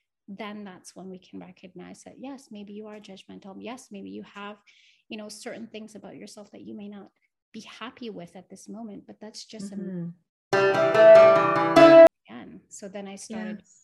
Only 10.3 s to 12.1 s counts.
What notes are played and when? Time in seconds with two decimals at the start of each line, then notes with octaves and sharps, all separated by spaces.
10.53 A2 G3
10.74 E3 G3
10.94 E3 A3
11.15 A2 G3
11.36 E3
11.55 E3
11.76 D3 E4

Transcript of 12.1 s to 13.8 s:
again. So then I started yes.